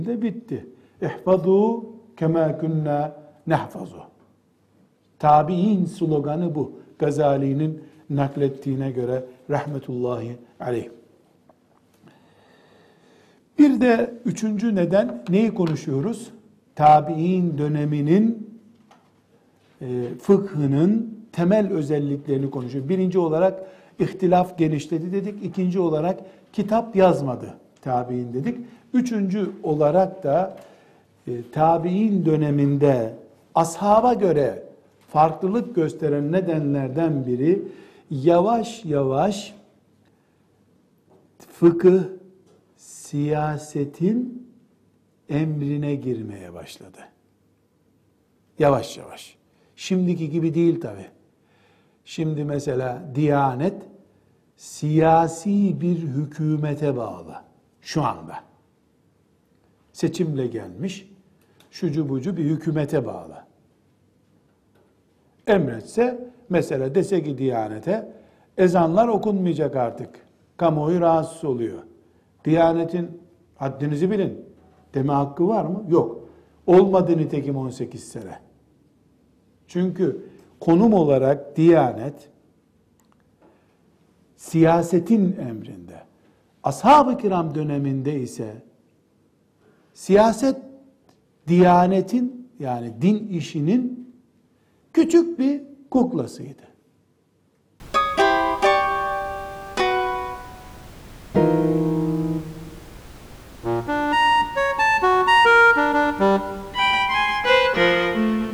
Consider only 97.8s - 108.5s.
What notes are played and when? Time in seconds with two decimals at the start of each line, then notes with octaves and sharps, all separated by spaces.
97.94 C#5 D#6
98.17 E4 G4 C5 B5
98.62 G4 D5 C#6
99.77 F#4 B4
101.34 D#3 E3 F4 A#4
103.64 A#2
103.88 D4
104.12 A#5
104.56 C#5
104.79 A5
105.03 F#4
105.27 A#5
105.45 A#4
105.77 D4
105.93 D4
106.19 G3
106.75 G5 B5
107.09 G#5 C6
107.45 B4 C5
107.76 F3 A#4
108.14 A3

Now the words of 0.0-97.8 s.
de bitti. İhfazu kema kunna nehfazu. Tabi'in sloganı bu. Gazali'nin naklettiğine göre rahmetullahi aleyh. Bir de üçüncü neden neyi konuşuyoruz? Tabi'in döneminin e, fıkhının temel özelliklerini konuşuyor. Birinci olarak ihtilaf genişledi dedik. İkinci olarak kitap yazmadı tabi'in dedik. Üçüncü olarak da e, tabi'in döneminde ashaba göre farklılık gösteren nedenlerden biri yavaş yavaş fıkıh siyasetin emrine girmeye başladı. Yavaş yavaş. Şimdiki gibi değil tabi. Şimdi mesela Diyanet siyasi bir hükümete bağlı şu anda. Seçimle gelmiş, şucu bucu bir hükümete bağlı. Emretse, mesela dese ki Diyanet'e, ezanlar okunmayacak artık. Kamuoyu rahatsız oluyor. Diyanetin haddinizi bilin deme hakkı var mı? Yok. Olmadı nitekim 18 sene. Çünkü konum olarak Diyanet siyasetin emrinde. Ashab-ı kiram döneminde ise siyaset Diyanetin yani din işinin küçük bir kuklasıydı.